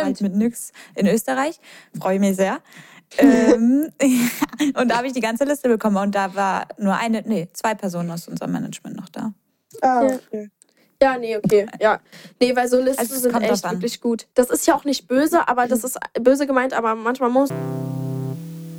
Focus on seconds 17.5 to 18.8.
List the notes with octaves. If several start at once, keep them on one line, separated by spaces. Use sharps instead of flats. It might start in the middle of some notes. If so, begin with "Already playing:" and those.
Already playing: C3 E3 B3 D4 G4 B4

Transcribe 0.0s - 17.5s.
bald mit Nyx in Österreich, freue mich sehr. ähm, und da habe ich die ganze Liste bekommen und da war nur eine, nee, zwei Personen aus unserem Management noch da. ah, Ja. okay. Ja, nee, okay. Ja. Nee, weil so Listen Also sind kommt echt wirklich gut. Das ist ja auch nicht böse, aber das ist böse gemeint, aber manchmal muss man